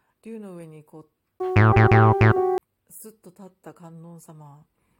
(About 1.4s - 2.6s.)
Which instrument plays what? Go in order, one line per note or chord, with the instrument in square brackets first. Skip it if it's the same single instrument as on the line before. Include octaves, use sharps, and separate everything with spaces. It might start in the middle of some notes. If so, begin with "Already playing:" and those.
Already playing: [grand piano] F#4
[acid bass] G#2
A2
[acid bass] A2 [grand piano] G4
[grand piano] F#4
[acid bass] A2 [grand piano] G4
[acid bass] A2 [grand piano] F#4
[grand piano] F#4